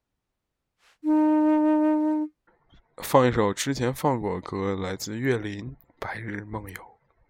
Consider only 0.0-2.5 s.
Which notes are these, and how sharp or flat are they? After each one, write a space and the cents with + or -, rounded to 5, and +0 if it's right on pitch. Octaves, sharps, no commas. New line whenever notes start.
D#4 -25